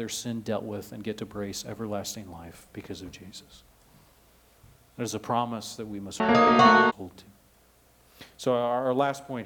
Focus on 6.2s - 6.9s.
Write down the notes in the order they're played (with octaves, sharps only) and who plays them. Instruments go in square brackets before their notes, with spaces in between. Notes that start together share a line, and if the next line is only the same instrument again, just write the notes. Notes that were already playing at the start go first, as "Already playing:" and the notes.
Already playing: [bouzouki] F#3 [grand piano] A3
[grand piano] A#3
[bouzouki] D#4
[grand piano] A#3
[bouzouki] F#4
[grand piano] A3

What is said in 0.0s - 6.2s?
their sin dealt with and get to brace everlasting life because of Jesus. There's a promise that we must